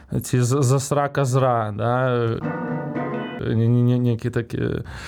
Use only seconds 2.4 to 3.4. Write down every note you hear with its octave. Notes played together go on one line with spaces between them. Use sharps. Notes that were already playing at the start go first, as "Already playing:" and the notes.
D#3 F3 A#3 B3 D4
D3 B3
C#3 B3 D#4 F4
A3 B4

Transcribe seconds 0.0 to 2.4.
ці засрака зра да?